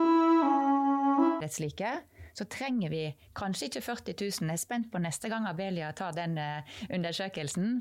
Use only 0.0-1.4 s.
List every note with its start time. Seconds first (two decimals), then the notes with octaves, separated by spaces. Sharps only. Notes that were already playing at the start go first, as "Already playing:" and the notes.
Already playing: E4
0.43 C#4
1.18 E4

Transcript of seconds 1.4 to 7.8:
dets like, så trenger vi kanskje ikke 40 000. Jeg er spent på neste gang Abelia tar den eh, undersøkelsen.